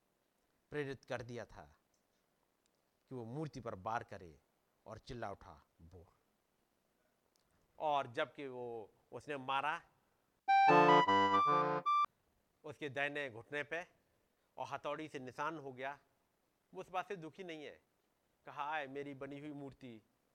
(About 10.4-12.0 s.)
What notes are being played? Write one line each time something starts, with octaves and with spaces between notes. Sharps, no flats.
G5
D3 F3 A5
B5
G2 B5
D6
D3 F3
D6